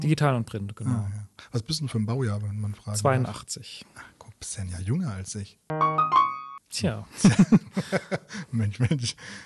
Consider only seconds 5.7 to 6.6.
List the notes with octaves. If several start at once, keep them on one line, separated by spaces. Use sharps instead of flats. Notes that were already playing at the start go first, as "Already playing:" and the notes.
Already playing: D#3
C#6
D#6
C6
C#6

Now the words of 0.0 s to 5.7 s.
Digital und Print, genau. Ah, ja. Was bist du für ein Baujahr, wenn man fragt? 82. Ach, guck, bist ja ein Jahr jünger als ich.